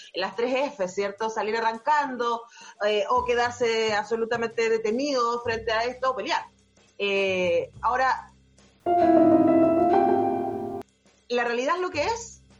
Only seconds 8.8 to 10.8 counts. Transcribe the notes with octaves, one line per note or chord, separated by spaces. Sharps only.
F4 F5
E4 E5
D#4 D#5
D#4 D#5
E4 E5
E4 E5
F4 F5
G4 G5
G4 G5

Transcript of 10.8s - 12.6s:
la realidad es lo que es